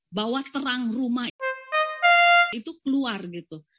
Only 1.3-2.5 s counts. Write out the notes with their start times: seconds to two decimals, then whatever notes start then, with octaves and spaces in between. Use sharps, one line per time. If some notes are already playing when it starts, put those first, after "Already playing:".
1.41 C5
1.73 D#5
2.04 F5